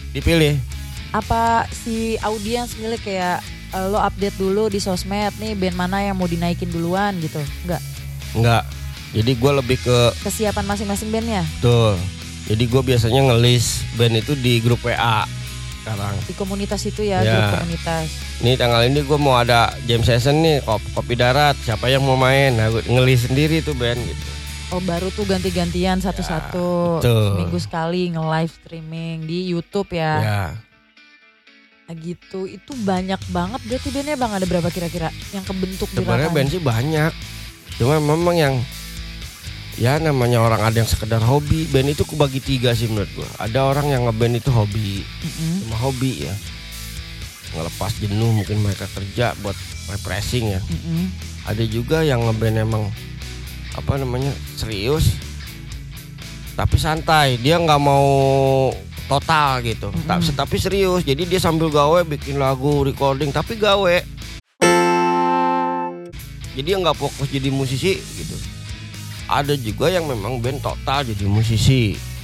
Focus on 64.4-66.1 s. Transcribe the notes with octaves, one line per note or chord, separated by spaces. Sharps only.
F3 C4 A4 A5